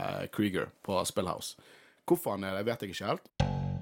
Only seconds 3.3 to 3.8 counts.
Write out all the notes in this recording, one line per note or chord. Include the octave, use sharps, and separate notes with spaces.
F#1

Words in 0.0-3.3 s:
Krieger på Spillhouse. Hvorfor han er det, vet jeg ikke helt.